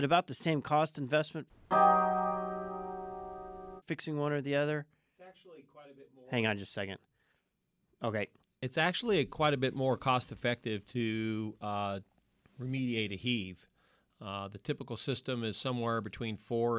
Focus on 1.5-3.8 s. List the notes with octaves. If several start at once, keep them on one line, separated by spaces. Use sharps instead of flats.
F#3 D#4 G4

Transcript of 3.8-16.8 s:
fixing one or the other? It's actually quite a bit more. Hang on just a second. Okay, It's actually quite a bit more cost effective to uh, remediate a heave. Uh, the typical system is somewhere between four